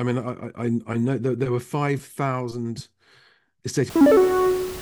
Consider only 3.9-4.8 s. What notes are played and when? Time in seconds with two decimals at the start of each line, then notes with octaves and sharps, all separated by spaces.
3.95 E4
4.01 C#4
4.06 D5
4.12 A4
4.17 F#4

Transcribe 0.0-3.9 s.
mean, I I, I know that there were five thousand estate